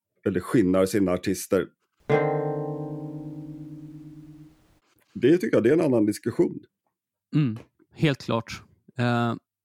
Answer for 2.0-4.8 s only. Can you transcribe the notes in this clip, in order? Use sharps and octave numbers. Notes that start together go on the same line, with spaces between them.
D3 D#3 C4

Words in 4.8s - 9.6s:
det tycker jag det är en annan diskussion. Mm, helt klart. Uh,